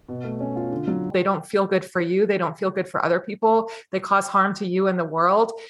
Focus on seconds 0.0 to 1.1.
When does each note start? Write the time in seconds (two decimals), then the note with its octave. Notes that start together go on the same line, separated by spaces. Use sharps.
0.08 B2
0.24 A3
0.40 C#4
0.56 F4
0.72 D3
0.87 F#3